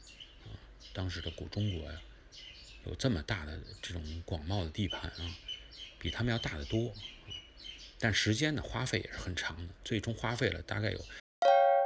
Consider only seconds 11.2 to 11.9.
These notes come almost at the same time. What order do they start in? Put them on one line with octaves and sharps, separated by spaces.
F5 C#5 G5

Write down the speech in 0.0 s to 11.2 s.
啊，当时的古中国呀，有这么大的这种广袤的地盘啊，比他们要大得多。但时间呢，花费也是很长的，最终花费了大概有